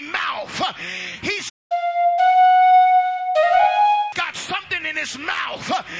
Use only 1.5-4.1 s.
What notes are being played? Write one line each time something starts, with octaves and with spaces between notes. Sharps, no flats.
F5
F#5
D#5
F5
F#5
G#5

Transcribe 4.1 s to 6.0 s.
got something in his mouth.